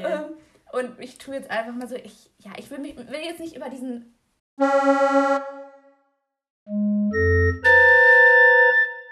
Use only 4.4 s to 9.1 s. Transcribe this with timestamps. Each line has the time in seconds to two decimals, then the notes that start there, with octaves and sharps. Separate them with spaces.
4.60 C#4
6.69 G#3
7.13 F2 A4 A#6
7.64 B4 C5 A#5 A6